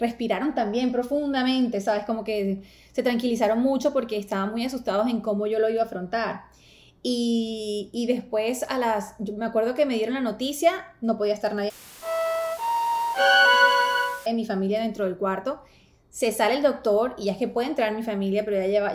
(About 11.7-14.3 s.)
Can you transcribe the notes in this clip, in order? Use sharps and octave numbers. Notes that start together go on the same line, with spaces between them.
E5
A#5
C#5 G5 F#6
B4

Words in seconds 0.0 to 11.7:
respiraron también profundamente, ¿sabes? Como que se tranquilizaron mucho porque estaban muy asustados en cómo yo lo iba a afrontar. Y después a las, me acuerdo que me dieron la noticia, no podía estar nadie